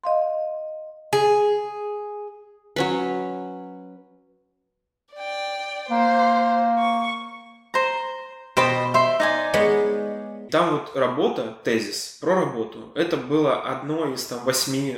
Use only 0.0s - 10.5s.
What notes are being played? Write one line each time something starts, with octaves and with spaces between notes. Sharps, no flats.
D#5 F5 C6
G#4
F#3 C#4 B4
D5 G5
A#3 C5
C#6
C5 A#5
B2 C5 D#5 G5 A5 B5
C5 E5 C6
D#4 D5 G#5
G#3 B3 C#5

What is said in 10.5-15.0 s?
там вот работа, тезис про работу, это было одно из там восьми